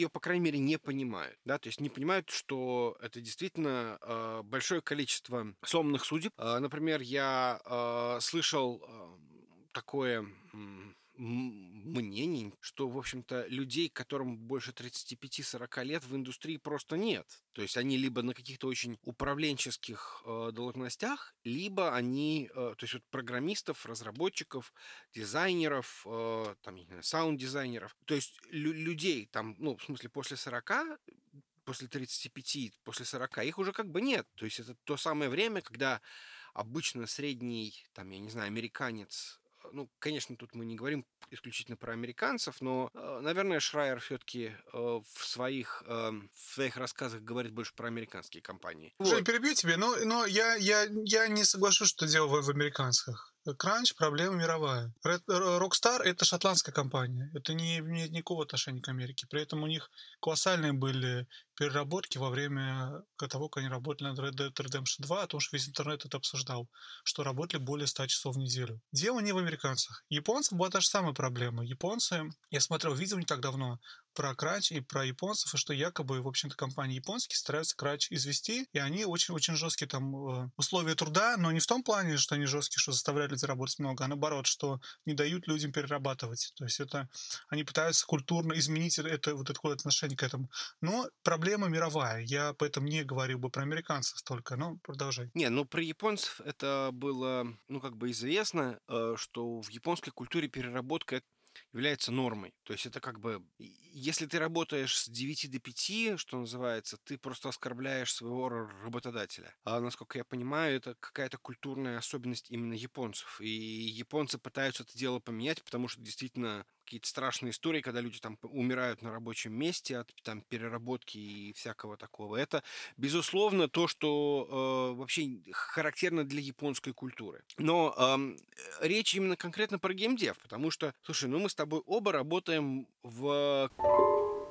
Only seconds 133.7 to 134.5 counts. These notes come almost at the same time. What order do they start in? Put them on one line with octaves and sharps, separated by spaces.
A5 D5 B5 C6 G#4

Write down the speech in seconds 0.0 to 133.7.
ее, по крайней мере, не понимают, да, то есть не понимают, что это действительно э, большое количество сломанных судеб. Э, например, я э, слышал э, такое мнений, что, в общем-то, людей, которым больше 35-40 лет в индустрии просто нет. То есть они либо на каких-то очень управленческих э, должностях, либо они, э, то есть вот программистов, разработчиков, дизайнеров, э, там, саунд-дизайнеров. То есть лю- людей там, ну, в смысле, после 40 после 35, после 40, их уже как бы нет. То есть это то самое время, когда обычно средний, там, я не знаю, американец ну, конечно, тут мы не говорим исключительно про американцев, но, э, наверное, Шрайер все-таки э, в своих, эм, в своих рассказах говорит больше про американские компании. Жень, вот. перебью тебе, но, но я, я, я не соглашусь, что дело в, в Кранч проблема мировая. Rockstar— это шотландская компания. Это не имеет никакого отношения к Америке. При этом у них колоссальные были переработки во время того, как они работали над Red Dead Redemption 2, о том, что весь интернет это обсуждал, что работали более 100 часов в неделю. Дело не в американцах. Японцев была та же самая проблема. Японцы, я смотрел видео не так давно, про крач и про японцев, и что якобы, в общем-то, компании японские стараются крач извести, и они очень-очень жесткие там э, условия труда, но не в том плане, что они жесткие, что заставляют людей работать много, а наоборот, что не дают людям перерабатывать. То есть это они пытаются культурно изменить это, вот такое отношение к этому. Но проблема мировая. Я поэтому не говорил бы про американцев только, но продолжай. Не, ну про японцев это было, ну как бы известно, э, что в японской культуре переработка является нормой. То есть это как бы, если ты работаешь с 9 до 5, что называется, ты просто оскорбляешь своего работодателя. А насколько я понимаю, это какая-то культурная особенность именно японцев. И японцы пытаются это дело поменять, потому что действительно какие-то страшные истории, когда люди там умирают на рабочем месте от там переработки и всякого такого. Это, безусловно, то, что э, вообще характерно для японской культуры. Но э, речь именно конкретно про геймдев, потому что, слушай, ну мы с тобой оба работаем в